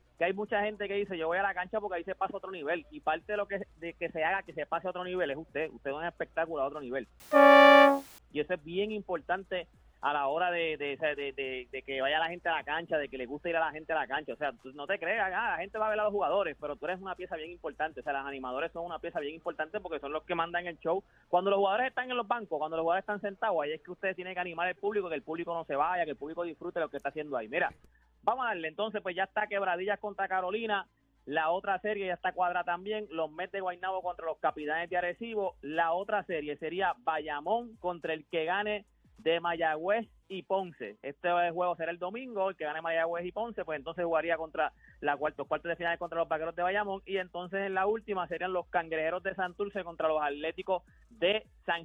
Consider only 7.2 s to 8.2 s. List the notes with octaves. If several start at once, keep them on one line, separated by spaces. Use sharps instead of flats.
C#4 D5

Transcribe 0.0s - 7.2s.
que hay mucha gente que dice, yo voy a la cancha porque ahí se pasa a otro nivel. Y parte de lo que, de que se haga que se pase a otro nivel es usted. Usted es un espectáculo a otro nivel.